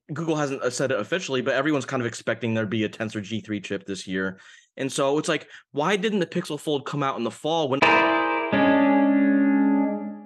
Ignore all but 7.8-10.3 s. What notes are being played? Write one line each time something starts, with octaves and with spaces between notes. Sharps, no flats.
E4 G#4 A#4 C5 D5
G#3 C#4 D4